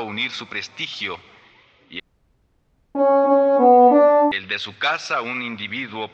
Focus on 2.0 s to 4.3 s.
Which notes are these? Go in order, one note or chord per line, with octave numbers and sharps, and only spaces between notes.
C#4
C#4
B3
D4